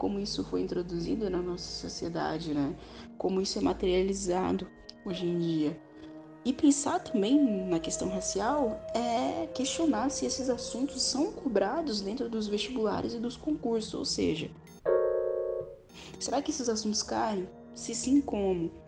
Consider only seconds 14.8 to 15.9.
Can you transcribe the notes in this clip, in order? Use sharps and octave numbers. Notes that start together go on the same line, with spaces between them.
F#4 A4 A#4 C5 C#5 D#5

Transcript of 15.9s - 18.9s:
será que esses assuntos caem? Se sim, como?